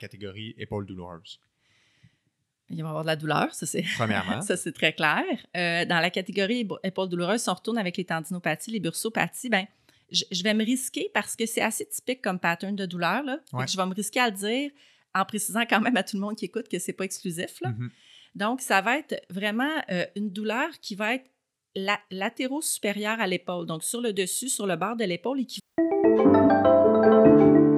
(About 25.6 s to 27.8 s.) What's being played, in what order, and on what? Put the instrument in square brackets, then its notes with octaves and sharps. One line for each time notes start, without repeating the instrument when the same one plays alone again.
[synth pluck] E4
G4
[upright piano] A3 [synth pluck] E4 A4
[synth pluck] G4 C5
[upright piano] G2
[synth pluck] E5 A5
[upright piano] G2
[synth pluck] D5 G5
[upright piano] E4 [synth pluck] C5 E5
[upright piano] A3
[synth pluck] E5
[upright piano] A3 [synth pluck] G5
[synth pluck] C5 E5
[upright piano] D3 [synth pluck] E4 A4
[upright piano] D3 [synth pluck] G4
[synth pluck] E4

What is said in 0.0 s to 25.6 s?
catégorie épaule douloureuse? Il va y avoir de la douleur, ça c'est Premièrement. ça c'est très clair. Euh, dans la catégorie épaule douloureuse, si on retourne avec les tendinopathies, les bursopathies, ben je, je vais me risquer parce que c'est assez typique comme pattern de douleur. Là. Ouais. Je vais me risquer à le dire en précisant quand même à tout le monde qui écoute que c'est pas exclusif. Là. Mhm. Donc, ça va être vraiment euh, une douleur qui va être la- latéraux-supérieure à l'épaule, donc sur le dessus, sur le bord de l'épaule et qui